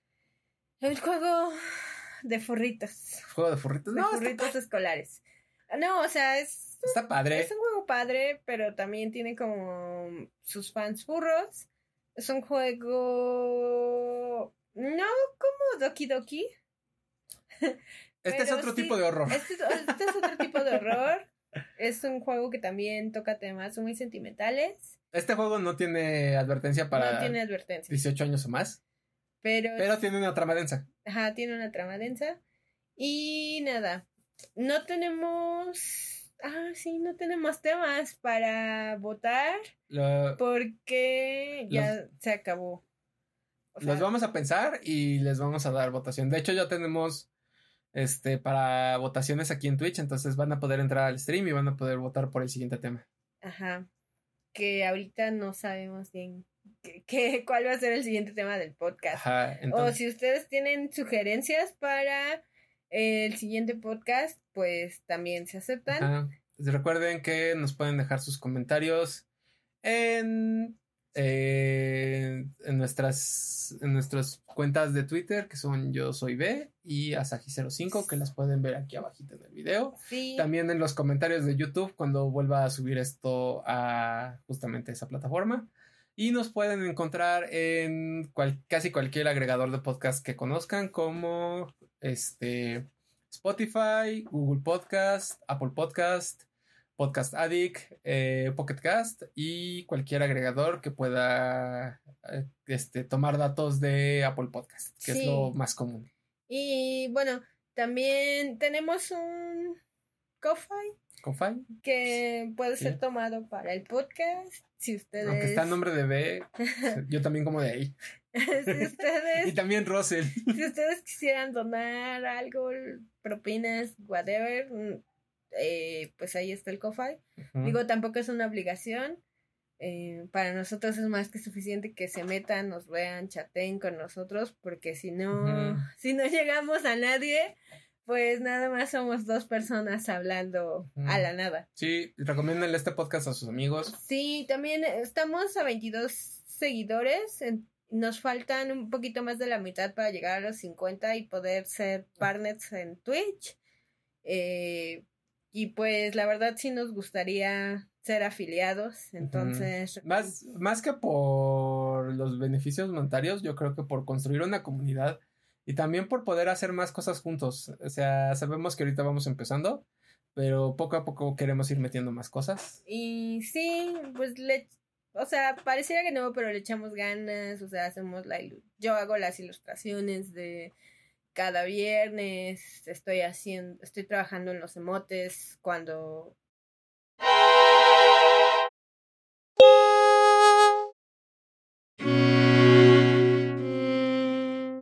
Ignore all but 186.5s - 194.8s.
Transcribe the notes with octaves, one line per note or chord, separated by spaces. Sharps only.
G#4 B4 E5 G5 A#5 C6
G#4 C5
B2 C#4 F#4
C4